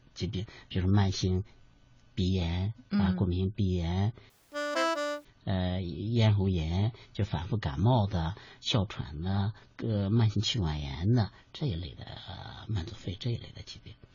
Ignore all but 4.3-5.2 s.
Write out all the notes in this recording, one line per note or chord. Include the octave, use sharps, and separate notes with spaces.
D4
C4 E4
D4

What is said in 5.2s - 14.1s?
呃，咽喉炎就反复感冒的、哮喘的、呃慢性气管炎的这一类的、呃、慢阻肺这一类的疾病